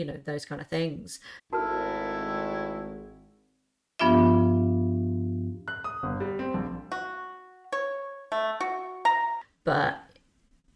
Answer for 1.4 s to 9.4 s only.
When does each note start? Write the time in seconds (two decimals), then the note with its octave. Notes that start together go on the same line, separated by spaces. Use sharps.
1.53 G#1 G#3 A3 E4 F#4 A#4 A5 F6
3.99 G2 F3 B3 D4 F4 E5
5.68 F#6
5.84 D#6
6.03 G1
6.20 G3
6.39 C4
6.54 A#1
6.92 F#4
7.72 C#5
8.32 A3
8.61 F#4
9.05 A#5